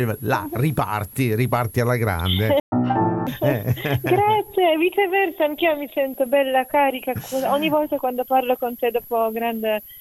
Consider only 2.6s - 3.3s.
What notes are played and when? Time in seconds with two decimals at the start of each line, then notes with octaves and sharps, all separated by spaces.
2.72 B1
2.90 G5
2.95 A2 F3 A5